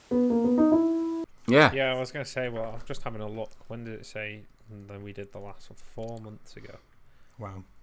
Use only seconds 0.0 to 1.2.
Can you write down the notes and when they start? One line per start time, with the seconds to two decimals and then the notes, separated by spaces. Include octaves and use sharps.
0.11 B3
0.30 A#3
0.44 B3
0.58 D#4
0.72 E4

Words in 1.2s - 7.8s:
Yeah. Yeah, I was going to say, well, I was just having a look. When did it say mm, that we did the last one? Four months ago. Wow.